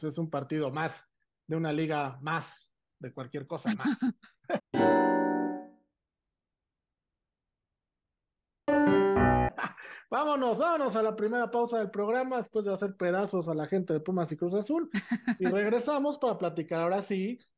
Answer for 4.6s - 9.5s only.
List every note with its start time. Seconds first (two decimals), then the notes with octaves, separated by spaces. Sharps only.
4.74 F#3 A#3 B3 D4 E4 G4
8.68 D4
8.87 G3
9.16 B1